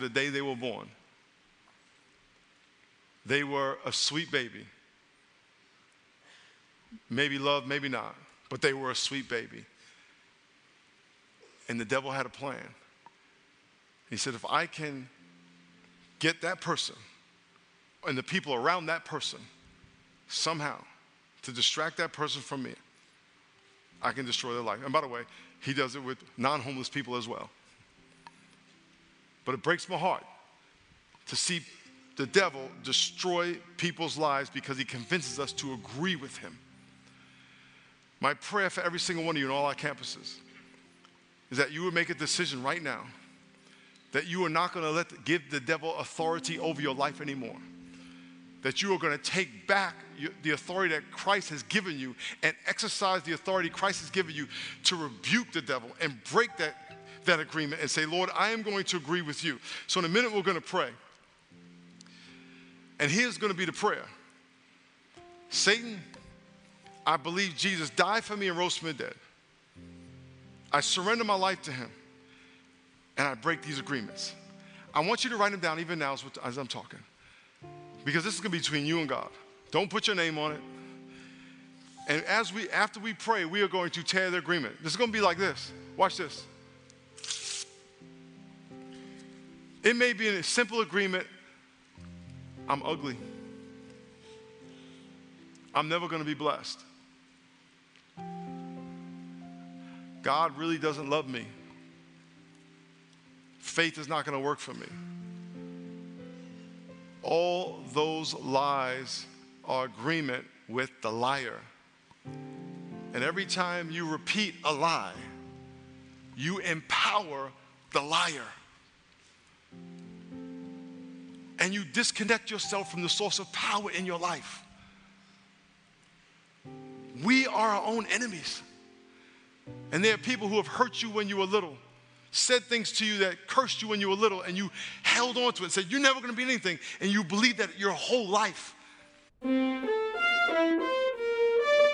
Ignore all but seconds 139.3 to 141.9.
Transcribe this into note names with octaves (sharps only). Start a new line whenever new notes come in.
C4
A4
F5
E4
C5
A#4
D5